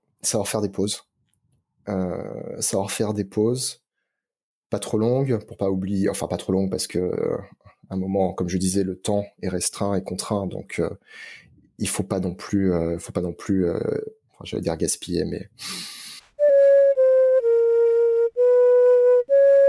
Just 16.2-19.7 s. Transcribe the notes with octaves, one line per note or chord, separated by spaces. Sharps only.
D5
C#5
C5
A#4
B4
C#5